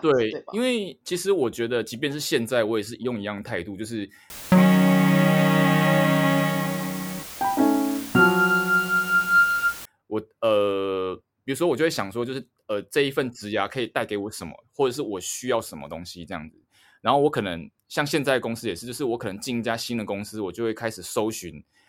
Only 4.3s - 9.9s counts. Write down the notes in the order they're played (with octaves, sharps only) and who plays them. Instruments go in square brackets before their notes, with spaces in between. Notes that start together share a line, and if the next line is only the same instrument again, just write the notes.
[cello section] D#3 C#4 [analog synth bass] F#3
[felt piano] G5 B5
A3 C#4 D#4
[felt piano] F3 F#3 [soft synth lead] F6